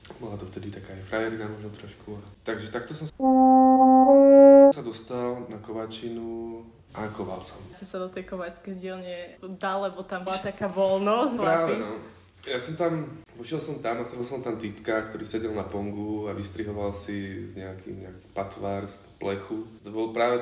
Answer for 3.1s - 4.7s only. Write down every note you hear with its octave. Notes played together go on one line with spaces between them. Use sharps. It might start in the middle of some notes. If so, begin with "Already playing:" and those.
C4
C4
C#4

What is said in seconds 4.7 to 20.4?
sa dostal na kováčinu a koval som. Si sa do tej kováčskej dielne dal, lebo tam bola taká voľnosť. Práve, no. Ja som tam, vošiel som tam a stretol som tam typka, ktorý sedel na pongu a vystrihoval si nejaký, nejaký patvár z plechu. To bol práve